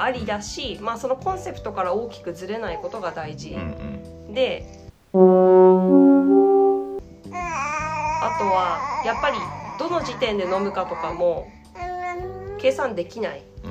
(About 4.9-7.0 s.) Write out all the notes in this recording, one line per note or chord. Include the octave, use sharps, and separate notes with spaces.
F#3
C#4
G4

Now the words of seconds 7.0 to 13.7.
あとはやっぱりどの時点で飲むかとかも計算できない、うん。